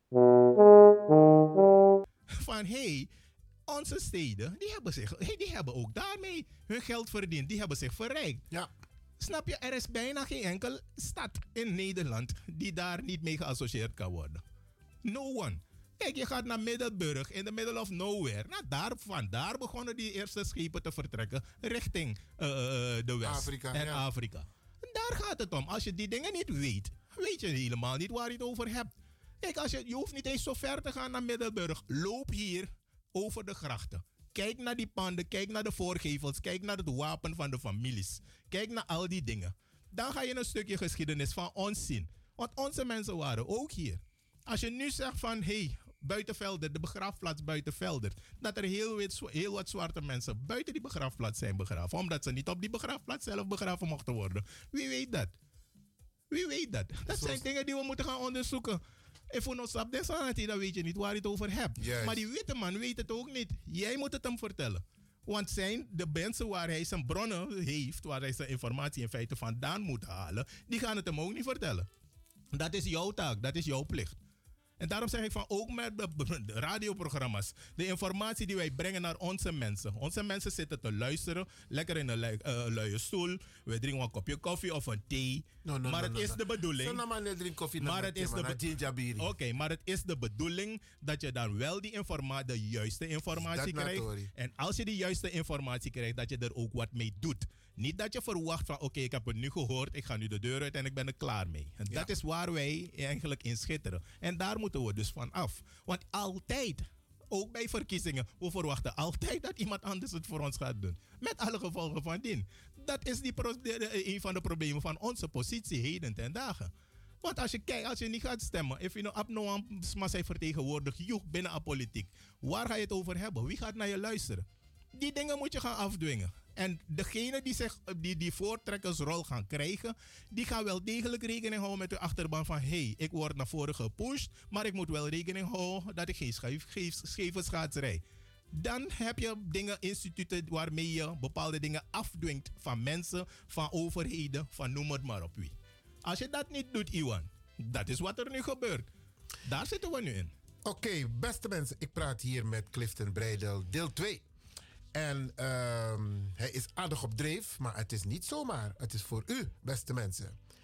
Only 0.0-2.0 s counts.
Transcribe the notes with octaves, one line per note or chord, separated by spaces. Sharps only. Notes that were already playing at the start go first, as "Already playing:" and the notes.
B2
G#3
D#3
G3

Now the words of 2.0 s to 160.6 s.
van hé, hey, onze steden, die hebben, zich, die hebben ook daarmee hun geld verdiend. Die hebben zich verrijkt. Ja. Snap je, er is bijna geen enkele stad in Nederland die daar niet mee geassocieerd kan worden. No one. Kijk, je gaat naar Middelburg, in the middle of nowhere. Nou, daar, van daar begonnen die eerste schepen te vertrekken richting uh, de West Afrika, en ja. Afrika. Daar gaat het om. Als je die dingen niet weet, weet je helemaal niet waar je het over hebt. Kijk, als je, je hoeft niet eens zo ver te gaan naar Middelburg. Loop hier over de grachten. Kijk naar die panden, kijk naar de voorgevels, kijk naar het wapen van de families. Kijk naar al die dingen. Dan ga je een stukje geschiedenis van ons zien. Want onze mensen waren ook hier. Als je nu zegt van, hé, hey, Buitenvelder, de begraafplaats Buitenvelder, dat er heel, heel wat zwarte mensen buiten die begraafplaats zijn begraven, omdat ze niet op die begraafplaats zelf begraven mochten worden. Wie weet dat? Wie weet dat? Dat zijn dingen die we moeten gaan onderzoeken. Je nou stap desanity, dan weet je niet waar je het over hebt. Maar die witte man weet het ook niet. Jij moet het hem vertellen. Want zijn de mensen waar hij zijn bronnen heeft, waar hij zijn informatie in feite vandaan moet halen, die gaan het hem ook niet vertellen. Dat is jouw taak, dat is jouw plicht. En daarom zeg ik van ook met de radioprogramma's, de informatie die wij brengen naar onze mensen. Onze mensen zitten te luisteren, lekker in een lui- eh, luie stoel. We drinken een kopje koffie of een thee. No, no, maar no, het is de bedoeling. Zo maar drink koffie Maar het is de. Oké, maar het is de bedoeling dat je dan wel die informatie, de juiste informatie Dat krijgt. En als je die juiste informatie krijgt, dat je er ook wat mee doet. Niet dat je verwacht van, oké, ik heb het nu gehoord, ik ga nu de deur uit en ik ben er klaar mee. En dat is waar wij eigenlijk in schitteren. En daar moeten we dus van af. Want altijd, ook bij verkiezingen, we verwachten altijd dat iemand anders het voor ons gaat doen. Met alle gevolgen van dien. Dat is die een van de problemen van onze positie heden ten dagen. Want als je kijkt, als je niet gaat stemmen, if je nou abnormaal zijn vertegenwoordigd, joh, binnen een politiek, waar ga je het over hebben? Wie gaat naar je luisteren? Die dingen moet je gaan afdwingen. En degene die, zich, die die voortrekkersrol gaan krijgen, die gaan wel degelijk rekening houden met de achterban van hey, ik word naar voren gepusht, maar ik moet wel rekening houden dat ik geen scheef, scheve. Dan heb je dingen, instituten waarmee je bepaalde dingen afdwingt van mensen, van overheden, van noem het maar op wie. Als je dat niet doet, Iwan, dat is wat er nu gebeurt. Daar zitten we nu in. Oké, beste mensen, ik praat hier met Clifton Breidel, deel 2. En ehm, hij is aardig op dreef, maar het is niet zomaar. Het is voor u, beste mensen.